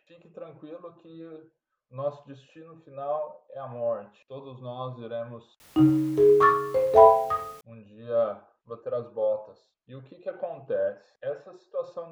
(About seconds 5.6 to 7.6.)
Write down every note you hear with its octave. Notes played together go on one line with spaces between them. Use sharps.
C#3 D#4
G#4
C#6 D6 E6 F6 A6
C5
A4 E5 G5 B5
D#6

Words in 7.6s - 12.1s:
um dia bater as botas. E o que, que acontece? Essa situação